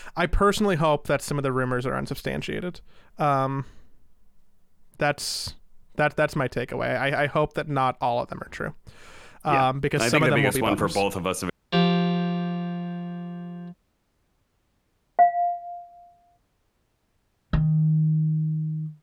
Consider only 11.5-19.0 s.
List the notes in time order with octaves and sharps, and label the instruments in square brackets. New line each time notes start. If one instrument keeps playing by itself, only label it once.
[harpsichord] F3 G4
[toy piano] F5
[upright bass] D#3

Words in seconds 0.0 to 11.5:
I personally hope that some of the rumors are unsubstantiated. Um, that's that that's my takeaway. I, I hope that not all of them are true. Um, because I some think of the them biggest one for both of us have